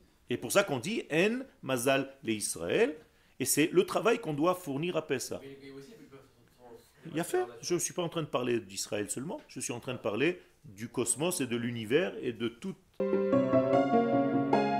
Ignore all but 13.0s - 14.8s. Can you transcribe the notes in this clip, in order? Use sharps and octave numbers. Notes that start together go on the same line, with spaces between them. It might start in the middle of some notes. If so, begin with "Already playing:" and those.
Already playing: G3 C5
G3
C3 C#5
C3 C5 E5
C#3 C#5 F5
A#3
C#3
C#3
G#3 F5 G#5